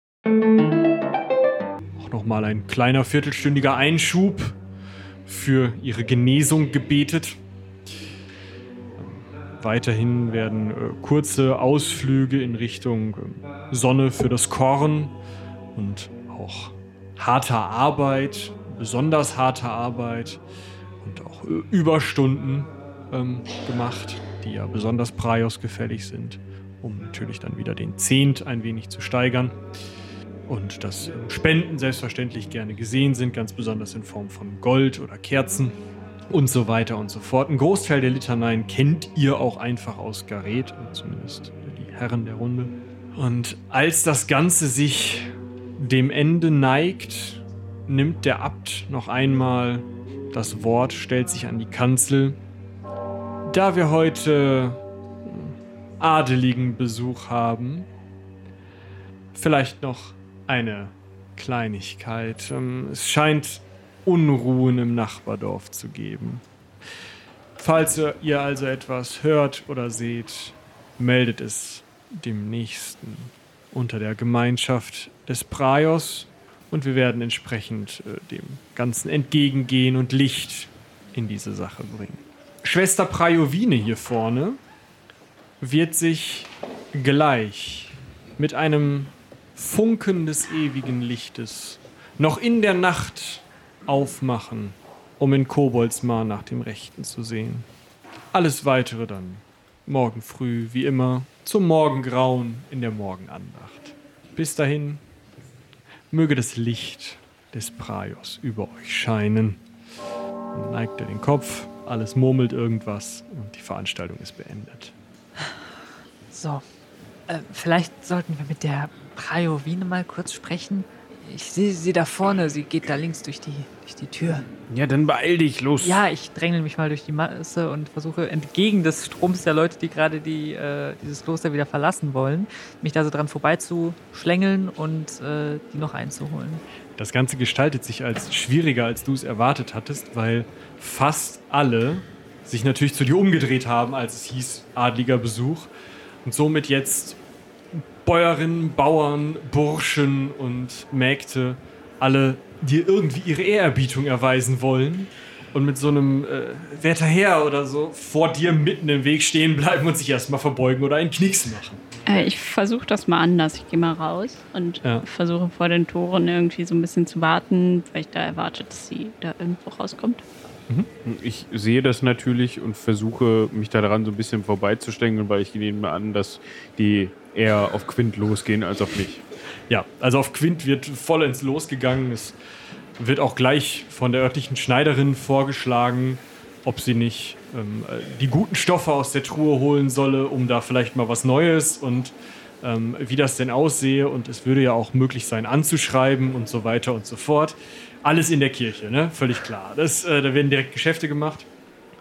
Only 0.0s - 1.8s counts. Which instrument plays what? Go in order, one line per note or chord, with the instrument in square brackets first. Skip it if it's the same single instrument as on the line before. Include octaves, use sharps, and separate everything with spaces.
[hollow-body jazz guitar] A3
A3
D#3
E4
E5
C#2
G5
C5
D5
G2